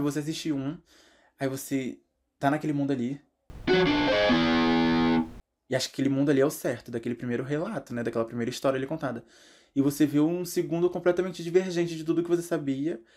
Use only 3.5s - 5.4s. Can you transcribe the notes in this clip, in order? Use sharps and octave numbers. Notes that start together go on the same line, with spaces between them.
F3 F#4
B1 D4
C5 D#5
B3 E4